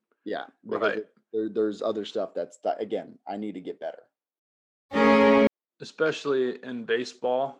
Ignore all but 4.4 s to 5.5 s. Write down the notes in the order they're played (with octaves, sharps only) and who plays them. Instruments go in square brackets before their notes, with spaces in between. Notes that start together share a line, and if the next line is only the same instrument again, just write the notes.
[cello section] A3 G#4 A#4 [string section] C#4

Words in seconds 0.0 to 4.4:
Yeah. Right. There, there's other stuff that's, again, I need to get better